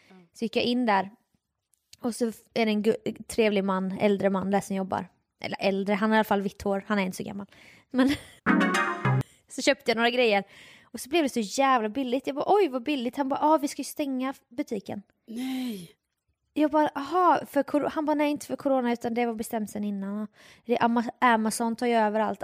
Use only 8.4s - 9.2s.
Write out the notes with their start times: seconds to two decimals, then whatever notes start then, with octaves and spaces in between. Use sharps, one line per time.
8.46 F#3 G#3 A3 B3 C#4 D#4
8.60 F4 F#4 C#5 F#5
8.74 D5 F5 G5 A#5 D#6 G#6
8.87 F4
9.05 C3 G3 G#4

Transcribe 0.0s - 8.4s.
Så gick jag in där Och så är det en trevlig man, äldre man där som jobbar. Eller äldre, han har i alla fall vitt hår, han är inte så gammal. Men